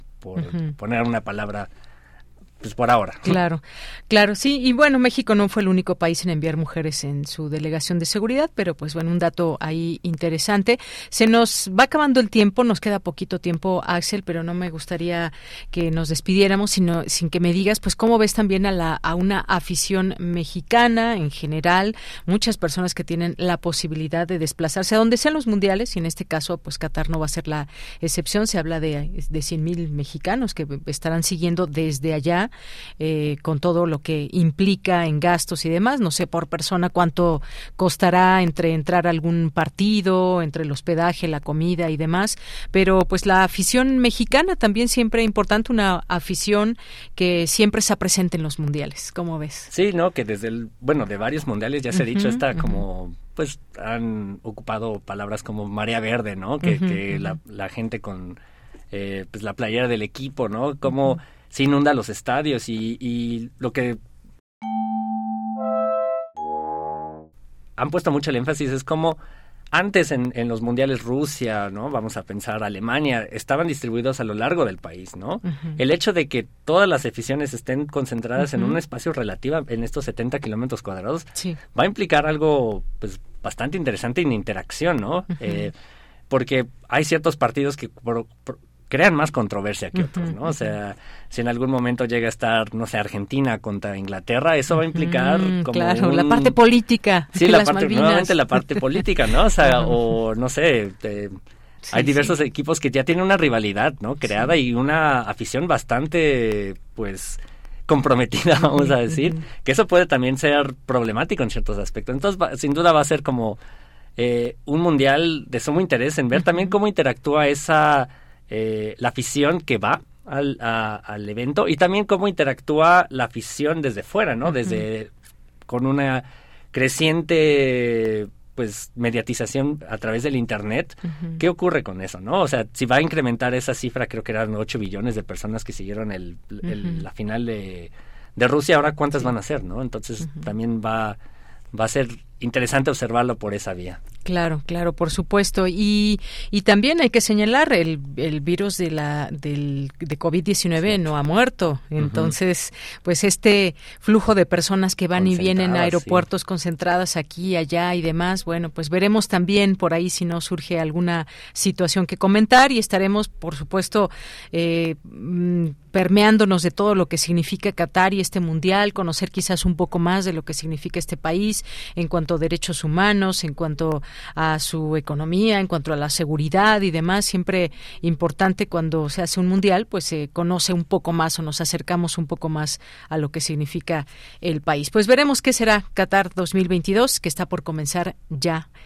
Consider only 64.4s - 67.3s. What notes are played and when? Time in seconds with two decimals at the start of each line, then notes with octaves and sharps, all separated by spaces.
64.62 A3 G5
65.58 C5 E5
66.37 D#2 G#5